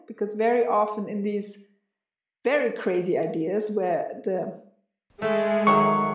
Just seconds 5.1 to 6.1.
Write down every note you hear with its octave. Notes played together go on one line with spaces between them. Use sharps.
G#3 A3 A4 E5
D#3 F#3 C#6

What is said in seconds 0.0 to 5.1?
Because very often in these very crazy ideas where the